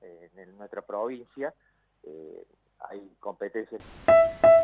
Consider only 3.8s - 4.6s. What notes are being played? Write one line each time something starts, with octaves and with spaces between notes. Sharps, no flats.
E5
E5